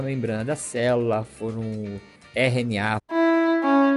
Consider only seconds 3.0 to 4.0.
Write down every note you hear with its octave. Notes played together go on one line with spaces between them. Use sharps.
E4
C#4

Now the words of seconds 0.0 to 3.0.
membrana da célula, for um RNA,